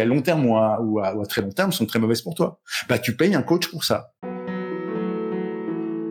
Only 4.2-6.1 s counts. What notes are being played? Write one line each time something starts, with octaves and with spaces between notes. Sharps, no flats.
F#3 B3
F#3
E3
A3
F#3
F#3
E3 A3